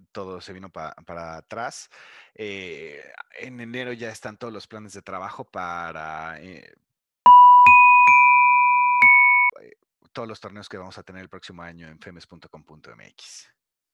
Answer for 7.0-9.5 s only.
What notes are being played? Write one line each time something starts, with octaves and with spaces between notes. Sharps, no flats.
B5
D#7
D7
C#7